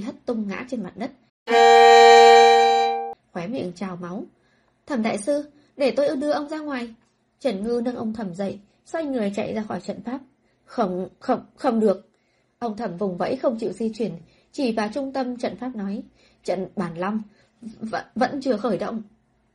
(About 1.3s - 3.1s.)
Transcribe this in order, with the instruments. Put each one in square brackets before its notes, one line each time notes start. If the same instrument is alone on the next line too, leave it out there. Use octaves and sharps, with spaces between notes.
[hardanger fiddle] A#3 G5